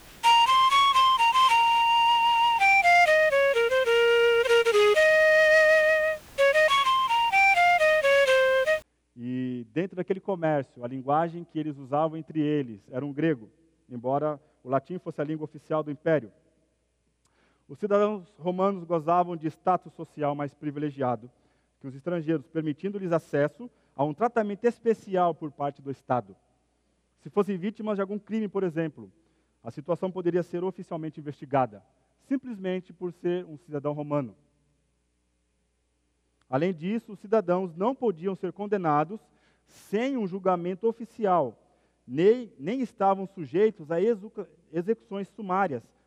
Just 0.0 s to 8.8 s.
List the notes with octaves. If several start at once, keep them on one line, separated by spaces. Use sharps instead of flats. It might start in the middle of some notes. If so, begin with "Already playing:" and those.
A#5
C6
C#6
C6
A#5
C6
A#5
G5
F5
D#5
C#5
A#4
C5
A#4
C5
A#4
A#4
G#4
D#5
C#5
D#5
C#6
C6
A#5
G5
F5
D#5
C#5
C5
D#5